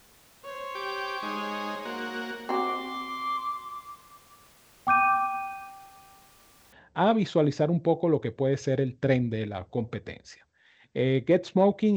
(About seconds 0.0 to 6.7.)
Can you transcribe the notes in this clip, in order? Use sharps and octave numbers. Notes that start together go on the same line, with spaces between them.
C5 C#5
G4 D6
G#3 D#4
A#3 F#4
C4 F#4 C6 D6
G5 D6 G6 D#7